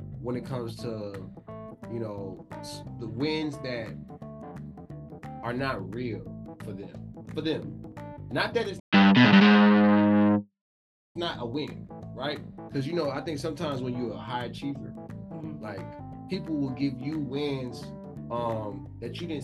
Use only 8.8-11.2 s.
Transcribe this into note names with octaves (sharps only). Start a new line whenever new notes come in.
G2
B2
G#2
G2
G#2